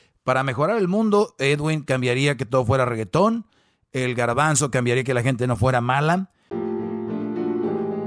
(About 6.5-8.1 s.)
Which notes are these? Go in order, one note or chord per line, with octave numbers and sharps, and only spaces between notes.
A2 F3 A#3 G4
A2 F3 A#3
A#2 F3 A3 D4
A#2 F3 A3 D4 F#4
A2 E3 G#3 G4
G#3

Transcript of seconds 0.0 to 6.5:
para mejorar el mundo, Edwin cambiaría que todo fuera reggaetón. El garbanzo cambiaría que la gente no fuera mala.